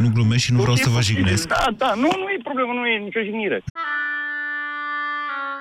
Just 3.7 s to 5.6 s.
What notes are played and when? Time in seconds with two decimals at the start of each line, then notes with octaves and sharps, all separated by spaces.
3.76 E4
3.84 D4
5.29 C#4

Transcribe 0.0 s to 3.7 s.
nu glumesc și nu vreau să vă jignesc. Da, da, nu, nu e problemă, nu e nicio jignire.